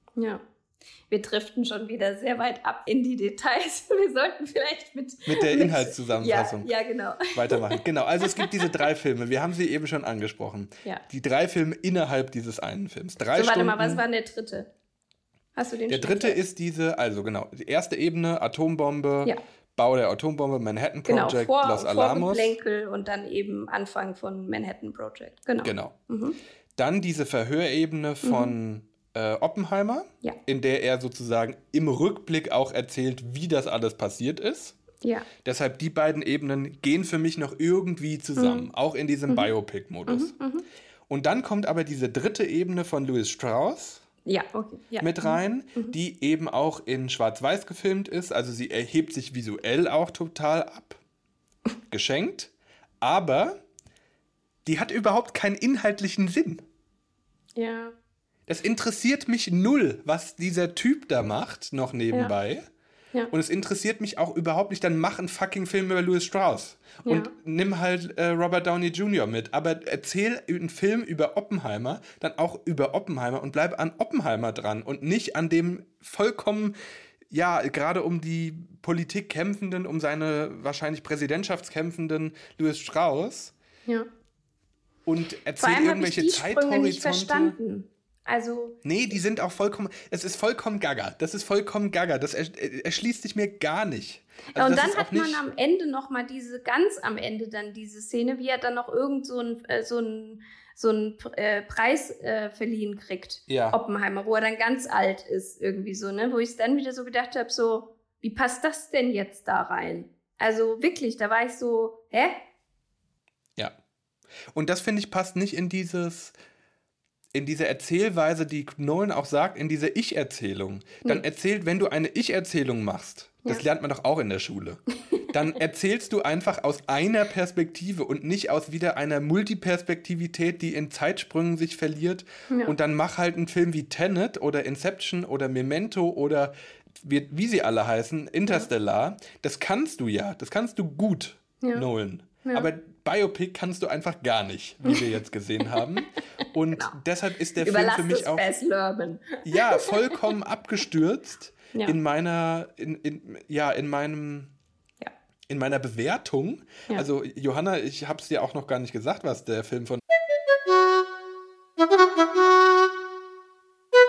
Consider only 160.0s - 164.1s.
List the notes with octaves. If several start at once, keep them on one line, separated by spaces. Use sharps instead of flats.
E5
D5
C#5
F#4
E4
G4
F#4
E4
F#4
B4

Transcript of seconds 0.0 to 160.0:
Ja wir driften schon wieder sehr weit ab in die Details. Wir sollten vielleicht mit. Mit der Inhaltszusammenfassung. Ja, ja, genau. Weitermachen. Genau. Also es gibt diese drei Filme. Wir haben sie eben schon angesprochen. Ja. Die drei Filme innerhalb dieses einen Films. Drei so, warte mal, was war denn der dritte? Hast du den Der dritte gehört? ist diese, also genau, die erste Ebene, Atombombe. Ja. Bau der Atombombe, Manhattan genau, Project, genau, vor, Los Alamos. Vorgeplänkel und dann eben Anfang von Manhattan Project. Genau. Genau. Mhm. Dann diese Verhörebene von mhm äh, Oppenheimer, ja. in der er sozusagen im Rückblick auch erzählt, wie das alles passiert ist. Ja. Deshalb die beiden Ebenen gehen für mich noch irgendwie zusammen, mhm. auch in diesem mhm. Biopic-Modus. Mhm, mhm. Und dann kommt aber diese dritte Ebene von Louis Strauss ja, okay. ja. mit rein, mhm. Mhm. die eben auch in Schwarz-Weiß gefilmt ist. Also sie erhebt sich visuell auch total ab. Geschenkt. Aber die hat überhaupt keinen inhaltlichen Sinn. Ja. Es interessiert mich null, was dieser Typ da macht, noch nebenbei. Ja. Ja. Und es interessiert mich auch überhaupt nicht, dann mach einen fucking Film über Louis Strauss. Ja. Und nimm halt äh, Robert Downey Jr. mit. Aber erzähl einen Film über Oppenheimer, dann auch über Oppenheimer und bleib an Oppenheimer dran und nicht an dem vollkommen, ja, gerade um die Politik kämpfenden, um seine wahrscheinlich Präsidentschaftskämpfenden Louis Strauss. Ja. Und erzähl irgendwelche Zeithorizonte. Nicht verstanden. Also. Nee, die sind auch vollkommen. Es ist vollkommen gaga. Das ist vollkommen gaga. Das erschließt sich mir gar nicht. Also und dann hat man am Ende noch mal diese, ganz am Ende dann diese Szene, wie er dann noch irgend so ein, äh, so ein, so ein äh, Preis äh, verliehen kriegt. Ja. Oppenheimer, wo er dann ganz alt ist, irgendwie so, ne? Wo ich dann wieder so gedacht habe, so, wie passt das denn jetzt da rein? Also wirklich, da war ich so, hä? Ja. Und das finde ich passt nicht in dieses, in diese Erzählweise, die Nolan auch sagt, in diese Ich-Erzählung. Dann hm. erzählt, wenn du eine Ich-Erzählung machst, das ja. lernt man doch auch in der Schule. dann erzählst du einfach aus einer Perspektive und nicht aus wieder einer Multiperspektivität, die in Zeitsprüngen sich verliert. Ja. Und dann mach halt einen Film wie Tenet oder Inception oder Memento oder wie, wie sie alle heißen, Interstellar. Ja. Das kannst du ja, das kannst du gut, ja. Aber Biopic kannst du einfach gar nicht, wie wir jetzt gesehen haben. Und genau. deshalb ist der Film für mich auch ja vollkommen abgestürzt ja. in meiner in, in, ja in meinem in meiner Bewertung. Also Johanna, ich habe es dir auch noch gar nicht gesagt, was der Film von